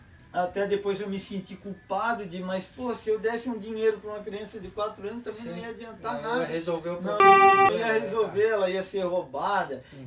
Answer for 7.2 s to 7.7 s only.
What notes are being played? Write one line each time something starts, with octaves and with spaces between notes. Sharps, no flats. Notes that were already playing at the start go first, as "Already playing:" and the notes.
Already playing: G4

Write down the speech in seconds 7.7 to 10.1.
Não ia né, resolver, ela ia ser roubada uhum.